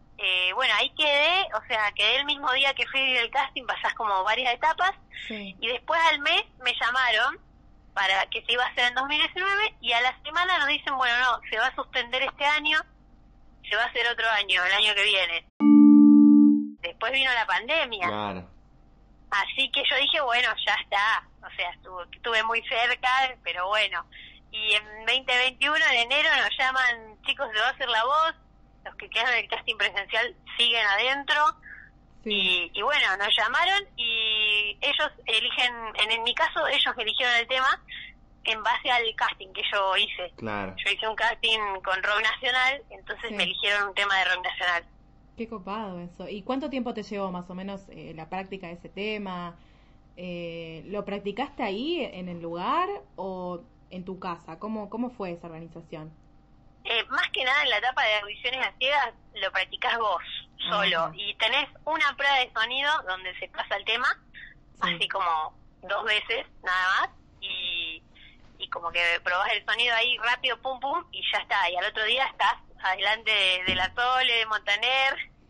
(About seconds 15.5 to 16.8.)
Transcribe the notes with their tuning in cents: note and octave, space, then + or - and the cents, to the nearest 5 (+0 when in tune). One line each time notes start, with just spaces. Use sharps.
A3 -5 D4 +0